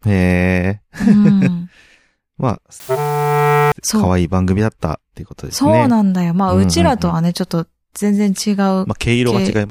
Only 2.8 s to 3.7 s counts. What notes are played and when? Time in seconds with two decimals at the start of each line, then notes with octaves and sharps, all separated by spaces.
2.89 C3
2.96 D3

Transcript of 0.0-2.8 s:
へえ。うん。まあ、